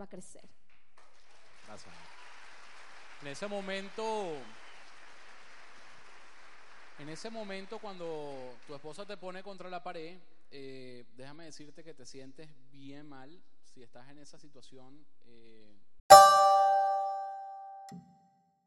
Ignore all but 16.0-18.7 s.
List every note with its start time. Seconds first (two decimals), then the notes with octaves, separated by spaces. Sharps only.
16.10 D5 G5